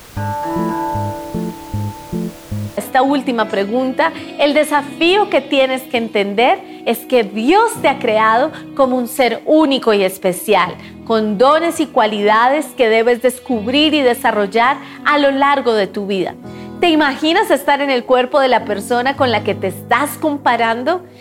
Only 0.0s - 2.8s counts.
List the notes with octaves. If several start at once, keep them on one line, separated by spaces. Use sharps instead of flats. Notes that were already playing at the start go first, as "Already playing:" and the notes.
G#2 D3
E3
F3 A3
D3
G#2
F3 A3
G#2
F3 A3
G#2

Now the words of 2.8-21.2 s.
esta última pregunta, el desafío que tienes que entender es que Dios te ha creado como un ser único y especial, con dones y cualidades que debes descubrir y desarrollar a lo largo de tu vida. ¿Te imaginas estar en el cuerpo de la persona con la que te estás comparando?